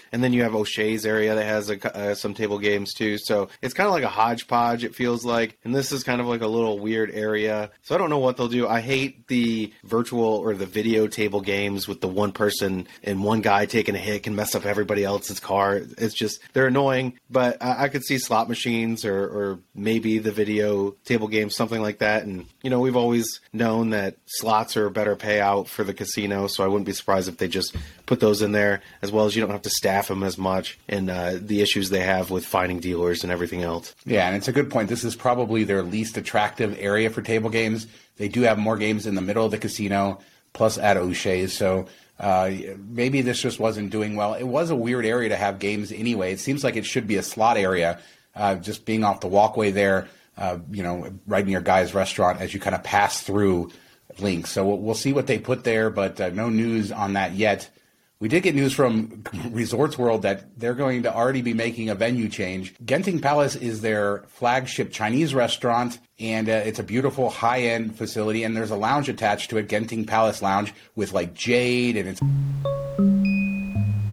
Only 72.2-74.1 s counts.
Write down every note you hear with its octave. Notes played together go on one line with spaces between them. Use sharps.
C#3
C#5
G3
D#7
G#2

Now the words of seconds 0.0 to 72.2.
And then you have O'Shea's area that has a, uh, some table games too. So it's kind of like a hodgepodge, it feels like. And this is kind of like a little weird area. So I don't know what they'll do. I hate the virtual or the video table games with the one person and one guy taking a hit can mess up everybody else's car. It's just, they're annoying. But I, I could see slot machines or, or maybe the video table games, something like that. And, you know, we've always known that slots are a better payout for the casino. So I wouldn't be surprised if they just put those in there as well as you don't have to staff them as much and uh, the issues they have with finding dealers and everything else. Yeah, and it's a good point. This is probably their least attractive area for table games. They do have more games in the middle of the casino, plus at O'Shea's. So uh, maybe this just wasn't doing well. It was a weird area to have games anyway. It seems like it should be a slot area, uh, just being off the walkway there, uh, you know, right near Guy's restaurant as you kind of pass through LINQ. So we'll, we'll see what they put there, but uh, no news on that yet. We did get news from Resorts World that they're going to already be making a venue change. Genting Palace is their flagship Chinese restaurant, and uh, it's a beautiful high-end facility. And there's a lounge attached to it, Genting Palace Lounge, with like jade, and it's